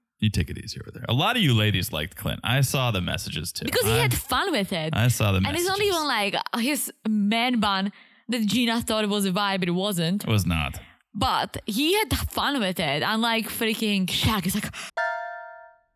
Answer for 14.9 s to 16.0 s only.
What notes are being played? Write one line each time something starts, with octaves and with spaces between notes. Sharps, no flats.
E5 F5 A#5 F6 G6 A6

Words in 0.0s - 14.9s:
you take it easy over there. A lot of you ladies liked Clint. I saw the messages too. Because he I, had fun with it. I saw the and messages. it's not even like his man bun that Gina thought was a vibe, it wasn't. It was not. But he had fun with it. Unlike freaking Shaq is like,